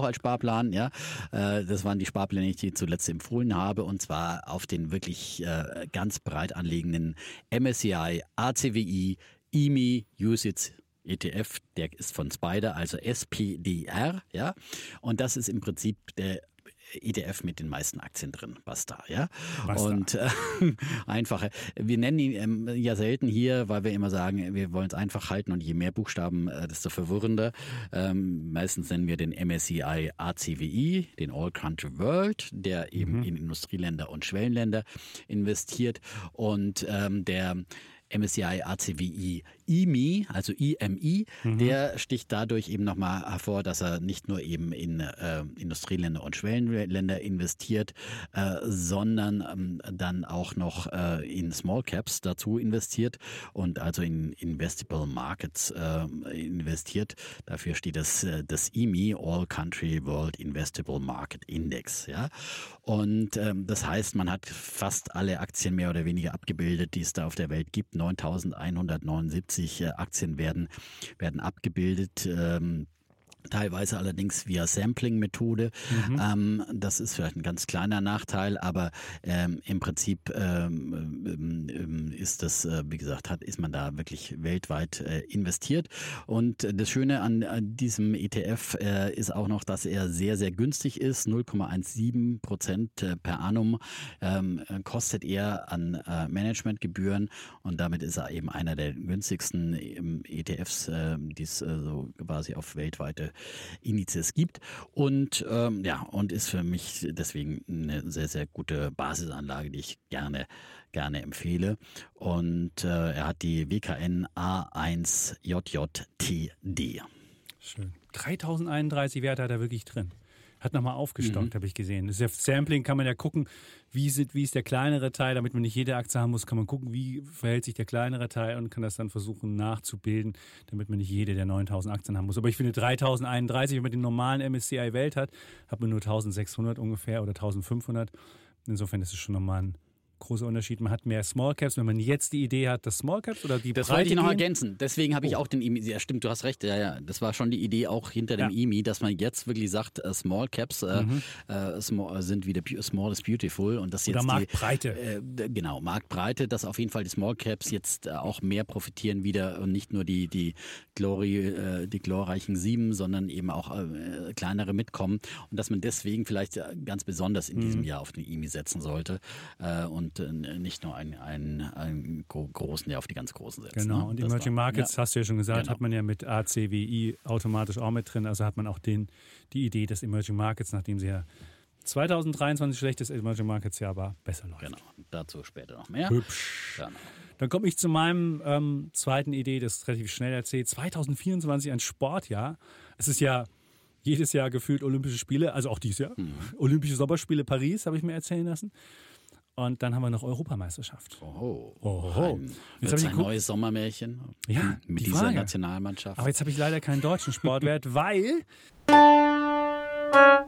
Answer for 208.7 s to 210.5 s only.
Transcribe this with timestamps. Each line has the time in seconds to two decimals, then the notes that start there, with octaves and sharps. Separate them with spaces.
208.88 D4 D5 A5
210.13 C#4 G#5